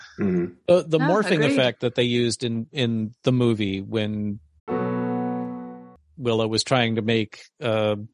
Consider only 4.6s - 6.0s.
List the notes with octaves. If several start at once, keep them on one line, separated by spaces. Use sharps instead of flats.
B2 F#3 B3 F#4 A4